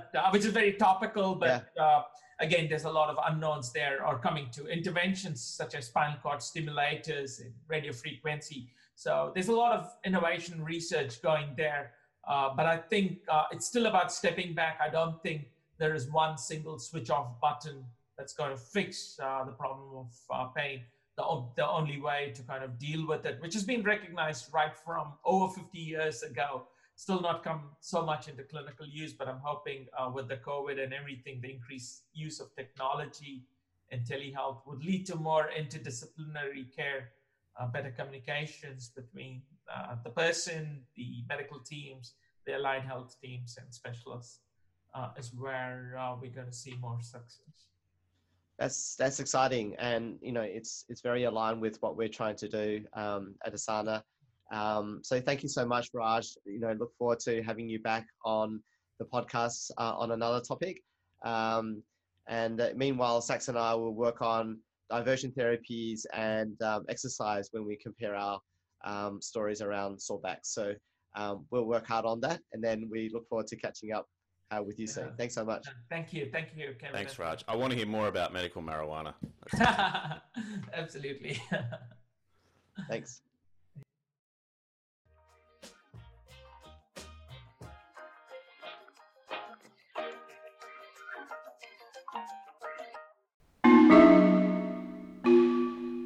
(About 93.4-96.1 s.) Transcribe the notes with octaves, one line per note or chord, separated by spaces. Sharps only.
A#3 B3 C#4 D#4 F4
F#3 D4 E4 G#4 D#5 E5
B3 F4